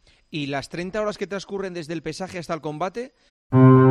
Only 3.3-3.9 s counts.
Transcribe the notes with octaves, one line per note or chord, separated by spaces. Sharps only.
C3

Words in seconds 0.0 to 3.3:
Y las 30 horas que transcurren desde el pesaje hasta el combate,